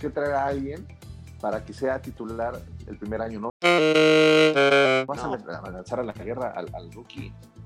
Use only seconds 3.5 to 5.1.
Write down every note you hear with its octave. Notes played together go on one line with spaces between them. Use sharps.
F3
D#3
D#3
C#3
C#3
C3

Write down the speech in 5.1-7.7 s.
vas No. a lanzar a la guerra al, al rookie.